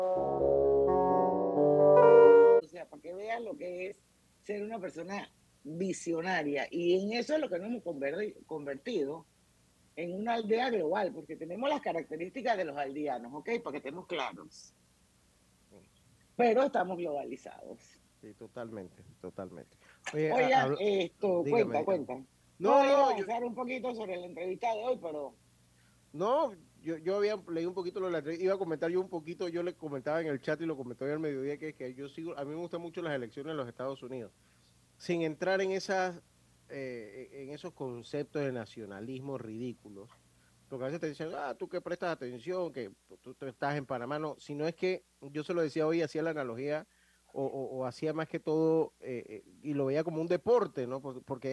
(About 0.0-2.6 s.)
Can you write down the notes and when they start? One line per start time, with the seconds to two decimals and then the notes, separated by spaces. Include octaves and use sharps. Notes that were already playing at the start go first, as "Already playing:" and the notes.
Already playing: F#3
0.15 C#2
0.39 C#2
0.62 C#3
0.86 F#3
1.08 G2
1.31 G2
1.55 D3
1.78 G3
1.95 B4
2.00 G2 A#4
2.23 G2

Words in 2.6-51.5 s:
o sea, para que vean lo que es ser una persona visionaria. Y en eso es lo que nos hemos convertido, en una aldea global, porque tenemos las características de los aldeanos, ¿ok? Para que estemos claros. Pero estamos globalizados. Sí, totalmente, totalmente. Oye, esto, cuenta, cuenta. No, no, yo, un poquito sobre la entrevista de hoy, pero... No, yo, yo había leído un poquito lo de la entrevista, iba a comentar yo un poquito, yo le comentaba en el chat y lo comentó hoy al mediodía, que, que yo sigo, a mí me gustan mucho las elecciones en los Estados Unidos, sin entrar en esas, eh, en esos conceptos de nacionalismo ridículos, porque a veces te dicen, ah, tú que prestas atención, que tú, tú estás en Panamá, no, sino es que, yo se lo decía hoy, hacía la analogía o, hacía más que todo, eh, eh, y lo veía como un deporte, ¿no? Por- Porque